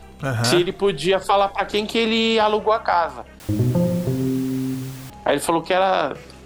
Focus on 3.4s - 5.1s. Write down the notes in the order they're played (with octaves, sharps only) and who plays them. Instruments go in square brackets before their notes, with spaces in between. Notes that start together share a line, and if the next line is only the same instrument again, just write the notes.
[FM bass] G#2
B2
F3
C3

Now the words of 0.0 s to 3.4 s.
Aham. Se ele podia falar pra quem que ele alugou a casa.